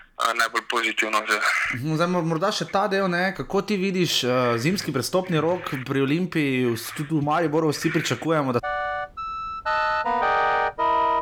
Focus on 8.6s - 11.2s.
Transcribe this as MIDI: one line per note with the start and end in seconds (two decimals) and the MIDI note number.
8.63 9.04 74
8.63 9.04 78
9.17 9.59 88
9.66 10.01 75
9.66 10.01 81
9.66 10.01 88
9.66 10.01 90
10.05 10.21 58
10.05 10.21 59
10.05 10.21 71
10.05 10.21 82
10.21 10.68 68
10.21 10.68 70
10.21 10.68 74
10.21 10.68 75
10.21 10.68 78
10.21 10.68 79
10.78 11.19 64
10.78 11.19 70
10.78 11.19 75